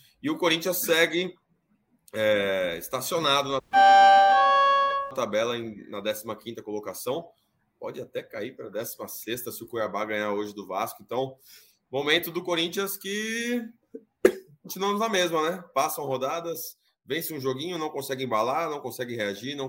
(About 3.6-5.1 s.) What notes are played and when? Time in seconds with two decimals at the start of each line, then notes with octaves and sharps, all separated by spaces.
3.74 D5 G5
4.34 C#5